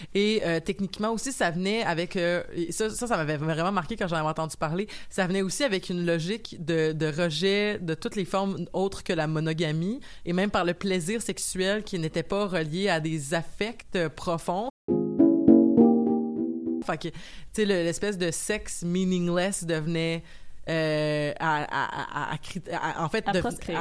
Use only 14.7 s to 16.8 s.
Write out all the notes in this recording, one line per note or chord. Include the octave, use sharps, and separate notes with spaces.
D#3 G#3 C4 F4 G#4
A#3 C#4 E4 G#4
A#3 C#4 E4 G#4
A#3 D#4 G4
A#3 D#4 G4
B3 E4 G4
B3 E4 G4